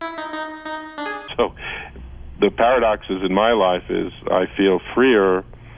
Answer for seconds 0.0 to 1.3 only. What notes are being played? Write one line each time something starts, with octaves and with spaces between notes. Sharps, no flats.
E4
D#4
D#4
D#4
D4
G#4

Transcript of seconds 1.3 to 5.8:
So the paradoxes in my life is I feel freer